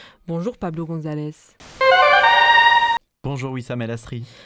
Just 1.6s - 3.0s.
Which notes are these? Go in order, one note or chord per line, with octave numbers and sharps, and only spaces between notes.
C5
F#5
D5
G5
A#5